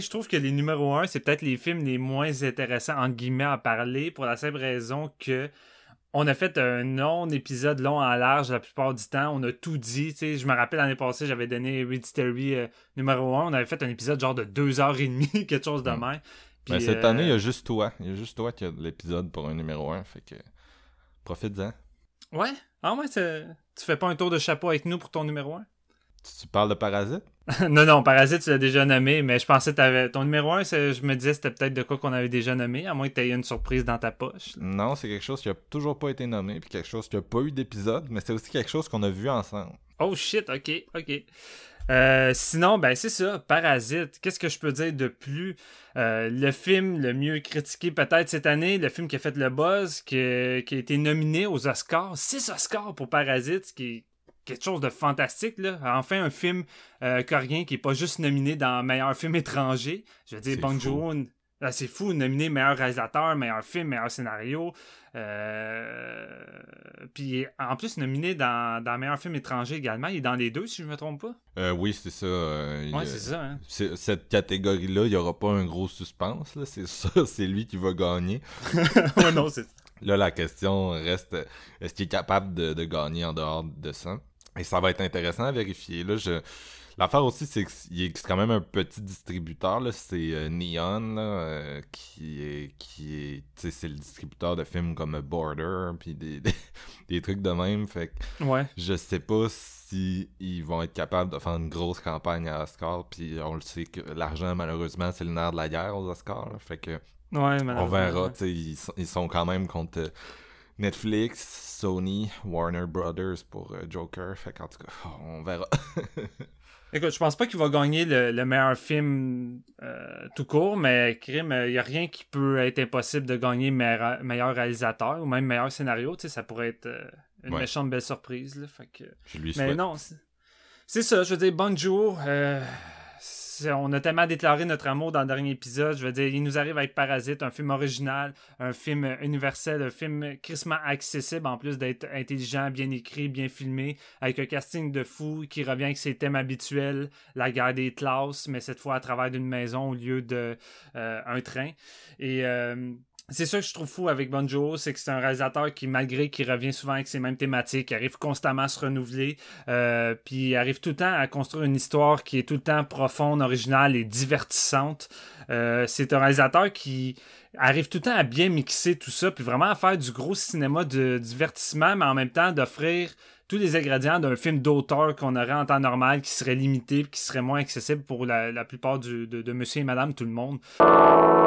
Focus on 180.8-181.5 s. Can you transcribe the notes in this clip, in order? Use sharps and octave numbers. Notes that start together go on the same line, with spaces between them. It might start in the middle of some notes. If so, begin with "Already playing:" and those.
Already playing: F#2 E3 A3 D4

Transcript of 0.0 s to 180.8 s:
je trouve que les numéros 1, c'est peut-être les films les moins intéressants entre guillemets à parler pour la simple raison que on a fait un non-épisode long en large la plupart du temps. On a tout dit. Tu sais, je me rappelle l'année passée, j'avais donné Hereditary euh, numéro 1. On avait fait un épisode genre de deux heures et demie, quelque chose de Mm. même. Puis, Ben, cette euh, année, il y a juste toi. Il y a juste toi qui a de l'épisode pour un numéro 1, fait que profite-en. Ouais? Ah ouais, tu fais pas un tour de chapeau avec nous pour ton numéro 1? Tu, tu parles de Parasite? non, non, Parasite, tu l'as déjà nommé, mais je pensais que t'avais... Ton numéro 1, je me disais c'était peut-être de quoi qu'on avait déjà nommé, à moins que t'aies une surprise dans ta poche. là. Non, c'est quelque chose qui a toujours pas été nommé, puis quelque chose qui a pas eu d'épisode, mais c'est aussi quelque chose qu'on a vu ensemble. Oh shit, ok, ok. Euh, sinon, ben c'est ça, Parasite. Qu'est-ce que je peux dire de plus? Euh, le film le mieux critiqué peut-être cette année, le film qui a fait le buzz, qui, a- qui a été nominé aux Oscars. Six Oscars pour Parasite, ce qui quelque chose de fantastique. Là. Enfin, un film euh, coréen qui est pas juste nominé dans meilleur film étranger. Je veux dire, fou. Joon, ah, c'est fou, nominé meilleur réalisateur, meilleur film, meilleur scénario. Euh... Puis en plus nominé dans, dans meilleur film étranger également. Il est dans les deux, si je me trompe pas. Euh, oui, c'est ça. euh, Ouais, c'est ça. Hein. Cette catégorie-là, il y aura pas un gros suspense, là. C'est ça, c'est lui qui va gagner. ouais, non, c'est Là, la question reste, est-ce qu'il est capable de, de gagner en dehors de ça? Et ça va être intéressant à vérifier. Là, je... L'affaire aussi, c'est qu'il est c'est quand même un petit distributeur. Là. C'est euh, Neon, là, euh, qui est... qui est c'est le distributeur de films comme Border, puis des, des, des trucs de même. Fait que Ouais. je sais pas si ils vont être capables de faire une grosse campagne à Oscar. Puis on le sait que l'argent, malheureusement, c'est le nerf de la guerre aux Oscars. là. Fait que Ouais, on verra, ouais. tu sais, ils, sont- ils sont quand même contre euh, Netflix, Sony, Warner Brothers pour euh, Joker, fait qu'en tout cas, on verra. Écoute, je pense pas qu'il va gagner le, le meilleur film euh, tout court, mais crime, il y a rien qui peut être impossible de gagner meilleur, meilleur réalisateur ou même meilleur scénario. Tu sais, ça pourrait être euh, une Ouais. méchante belle surprise. Là, fait que... Je lui Mais souhaite. non, c'est ça. Je veux dire, bonjour. Euh, on a tellement déclaré notre amour dans le dernier épisode. Je veux dire, il nous arrive avec Parasite, un film original, un film universel, un film crissement accessible en plus d'être intelligent, bien écrit, bien filmé, avec un casting de fou qui revient avec ses thèmes habituels, la guerre des classes, mais cette fois à travers d'une maison au lieu de euh, train. Et euh, c'est ça que je trouve fou avec Bonjo, c'est que c'est un réalisateur qui, malgré qu'il revient souvent avec ces mêmes thématiques, arrive constamment à se renouveler, euh, puis arrive tout le temps à construire une histoire qui est tout le temps profonde, originale et divertissante. Euh, c'est un réalisateur qui arrive tout le temps à bien mixer tout ça, puis vraiment à faire du gros cinéma de divertissement, mais en même temps d'offrir tous les ingrédients d'un film d'auteur qu'on aurait en temps normal, qui serait limité, qui serait moins accessible pour la, plupart de, de monsieur et madame, tout le monde.